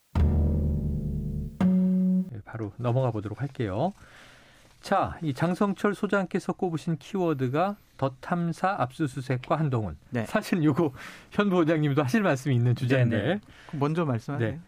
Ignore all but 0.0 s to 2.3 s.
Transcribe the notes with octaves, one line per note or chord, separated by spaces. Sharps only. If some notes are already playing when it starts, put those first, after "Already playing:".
D#1 D2
F#3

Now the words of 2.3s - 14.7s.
바로 넘어가 보도록 할게요. 자, 이 장성철 소장께서 꼽으신 키워드가 더 탐사 압수수색과 한동훈. 네. 사실 요거 현 부원장님도 하실 말씀이 있는 주제인데. 네네. 네. 먼저 말씀하세요. 네.